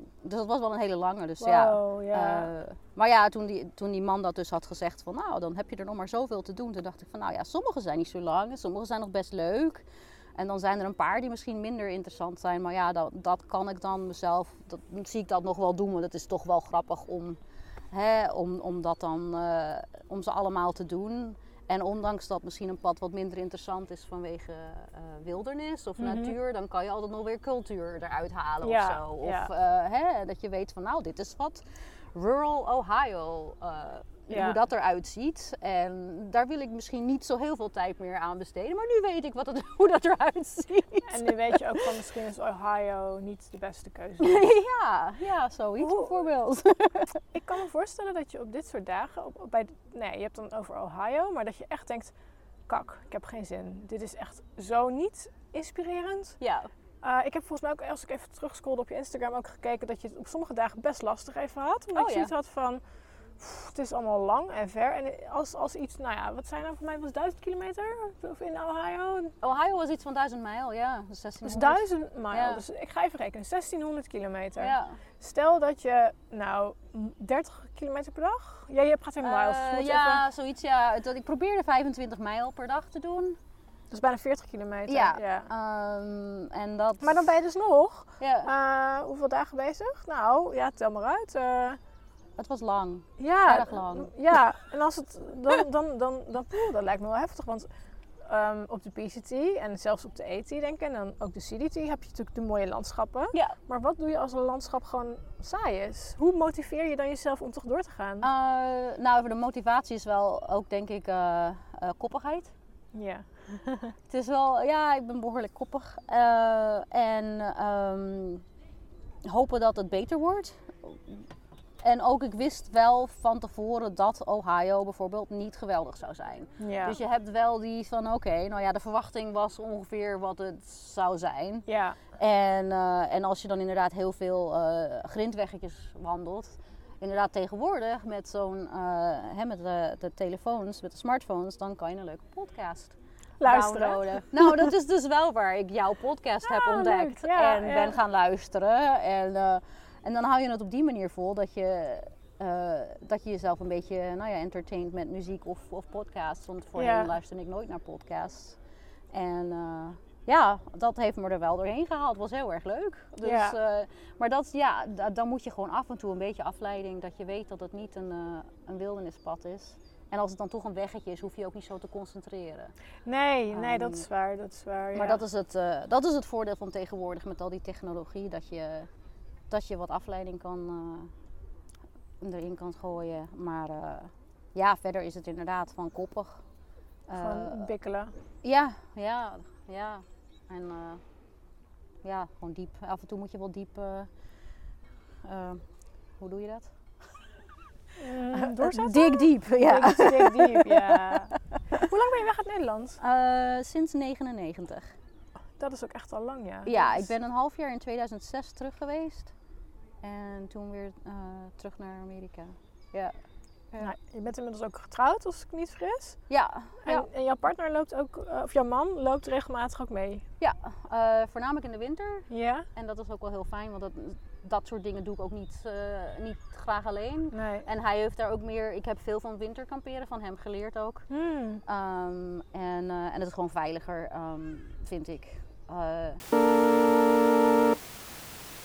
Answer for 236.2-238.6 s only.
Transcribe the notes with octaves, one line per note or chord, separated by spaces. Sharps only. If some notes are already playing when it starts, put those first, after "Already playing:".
A#3 D4 A4 A#4